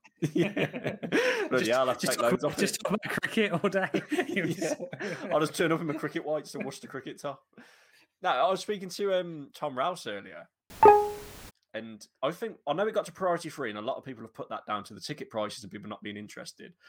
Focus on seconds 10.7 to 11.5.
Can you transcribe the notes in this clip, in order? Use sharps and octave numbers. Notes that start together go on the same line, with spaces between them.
G#4 G#5 A5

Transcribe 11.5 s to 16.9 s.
and I think I know it got to priority three, and a lot of people have put that down to the ticket prices and people not being interested.